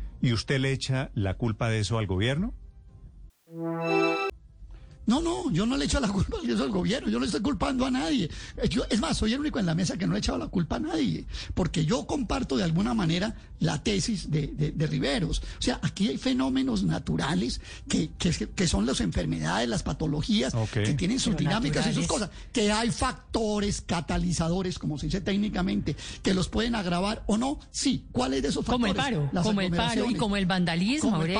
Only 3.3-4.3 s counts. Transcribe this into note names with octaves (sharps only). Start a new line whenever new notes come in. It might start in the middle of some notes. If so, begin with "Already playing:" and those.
E3
G4 E6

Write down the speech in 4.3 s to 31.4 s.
No, no, yo no le echo la culpa al gobierno, yo no estoy culpando a nadie. Eh, yo- es más, soy el único en la mesa que no le he echado la culpa a nadie, porque yo comparto de alguna manera la tesis de, de- de Riveros. O sea, aquí hay fenómenos naturales que, que, que son las enfermedades, las patologías, Ok. que tienen sus Pero dinámicas y sus cosas, que hay factores catalizadores, como se dice técnicamente, que los pueden agravar o no. Sí, ¿cuáles de esos Como el factores? paro, Las como el paro y como el vandalismo, Como el Aurelio.